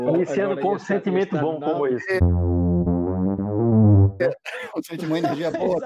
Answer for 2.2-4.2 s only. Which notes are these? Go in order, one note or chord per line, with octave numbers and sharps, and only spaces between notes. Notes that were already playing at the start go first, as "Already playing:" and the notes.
Already playing: F2
F2
F#2
G2
G2
G#2
A#2
A2
G#2
G2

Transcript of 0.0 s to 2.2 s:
Iniciando com um sentimento bom como esse.